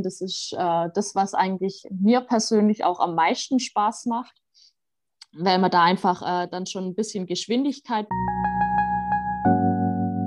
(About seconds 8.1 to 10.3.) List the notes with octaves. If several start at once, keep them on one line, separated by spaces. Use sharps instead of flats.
C#2 B2 F#3 A#5
G#5
G#5
G#5
G#5
G#5
G#2 F#3 A#3 C#4 F#5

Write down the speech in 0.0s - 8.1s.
Das ist äh, das, was eigentlich mir persönlich auch am meisten Spaß macht, weil man da einfach äh, dann schon ein bisschen Geschwindigkeit